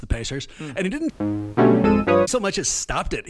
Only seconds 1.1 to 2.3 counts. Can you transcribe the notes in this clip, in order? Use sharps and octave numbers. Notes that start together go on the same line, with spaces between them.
G#2
B2 D3 F#3 G3 A3 C#4
G#1 F2 G#3 A4 E6 D#7
G2 F3 B4 C#5 D#6